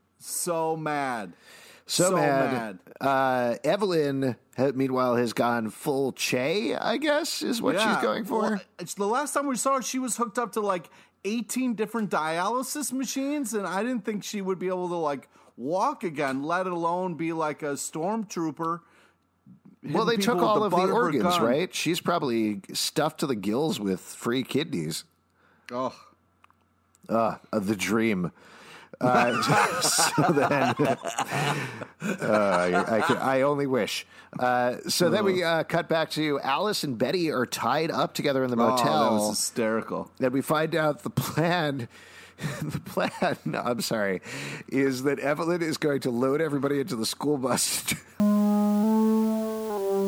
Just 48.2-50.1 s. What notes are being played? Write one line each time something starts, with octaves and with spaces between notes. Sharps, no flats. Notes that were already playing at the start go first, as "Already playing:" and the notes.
Already playing: G#3
A3
G#3
G3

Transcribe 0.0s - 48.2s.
So mad. So, So mad. Uh, Evelyn, meanwhile, has gone full Che. I guess is what she's going for. Well, it's the last time we saw her, she was hooked up to like 18 different dialysis machines, and I didn't think she would be able to like walk again, let alone be like a stormtrooper. Well, they took all of the the of her organs, gun. right? She's probably stuffed to the gills with free kidneys. Oh, Uh, the dream. Uh, so then, uh, I, can, I only wish. Uh, so then we uh, cut back to Alice and Betty are tied up together in the oh, motel. that was hysterical. and we find out the plan. The plan, no, I'm sorry, is that Evelyn is going to load everybody into the school bus.